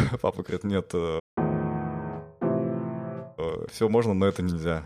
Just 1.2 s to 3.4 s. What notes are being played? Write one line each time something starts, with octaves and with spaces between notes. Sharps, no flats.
E2 A2 D#3 F3
A2 C3 E3 F3